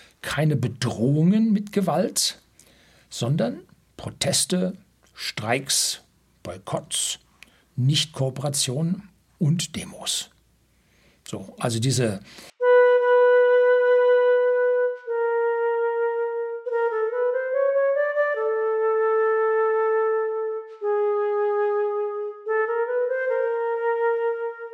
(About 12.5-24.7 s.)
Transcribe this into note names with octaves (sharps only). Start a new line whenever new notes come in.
B4
B4
A#4
B4
A#4
A4
B4
C5
C#5
C#5
D5
D5
A4
G#4
A4
A#4
B4
C5
A#4